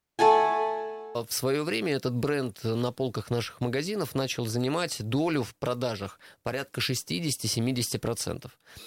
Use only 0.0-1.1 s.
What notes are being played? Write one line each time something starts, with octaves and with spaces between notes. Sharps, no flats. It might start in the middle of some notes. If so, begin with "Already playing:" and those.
A3 A4 F#5 G#5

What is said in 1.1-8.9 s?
в свое время этот бренд на полках наших магазинов начал занимать долю в продажах порядка 60-70%.